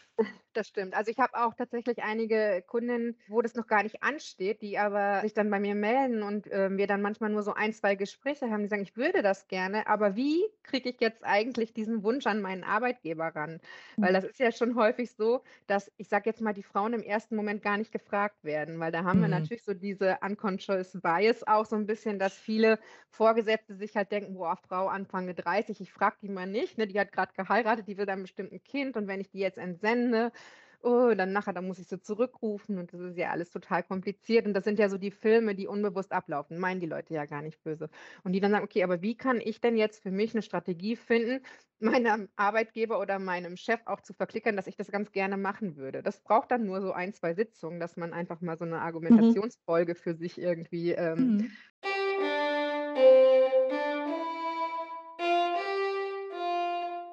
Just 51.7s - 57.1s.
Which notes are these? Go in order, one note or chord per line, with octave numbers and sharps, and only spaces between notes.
G4
D4
C4
D4
E4
F4
G4
F4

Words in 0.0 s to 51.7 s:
Das stimmt. Also ich habe auch tatsächlich einige Kundinnen, wo das noch gar nicht ansteht, die aber sich dann bei mir melden und äh, wir dann manchmal nur so ein, zwei Gespräche haben, die sagen, ich würde das gerne, aber wie kriege ich jetzt eigentlich diesen Wunsch an meinen Arbeitgeber ran? Weil das ist ja schon häufig so, dass ich sage jetzt mal, die Frauen im ersten Moment gar nicht gefragt werden, weil da haben mhm. wir natürlich so diese unconscious bias auch so ein bisschen, dass viele Vorgesetzte sich halt denken, boah, Frau Anfang 30, ich frage die mal nicht, ne, die hat gerade geheiratet, die will dann bestimmt ein Kind und wenn ich die jetzt entsende, Ende. Oh, dann nachher, dann muss ich sie zurückrufen und das ist ja alles total kompliziert. Und das sind ja so die Filme, die unbewusst ablaufen, meinen die Leute ja gar nicht böse. Und die dann sagen, okay, aber wie kann ich denn jetzt für mich eine Strategie finden, meinem Arbeitgeber oder meinem Chef auch zu verklickern, dass ich das ganz gerne machen würde. Das braucht dann nur so ein, zwei Sitzungen, dass man einfach mal so eine mhm. Argumentationsfolge mhm. für sich irgendwie ähm, mhm